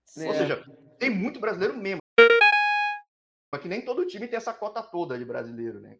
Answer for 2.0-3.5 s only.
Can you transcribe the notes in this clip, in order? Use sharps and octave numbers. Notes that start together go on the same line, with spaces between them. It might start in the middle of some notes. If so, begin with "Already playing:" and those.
A#4
A#4
G#5
G#5